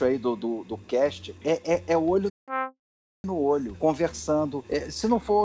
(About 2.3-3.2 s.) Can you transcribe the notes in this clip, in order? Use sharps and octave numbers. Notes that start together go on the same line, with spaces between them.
C4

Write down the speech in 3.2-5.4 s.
no olho, conversando. É, se não for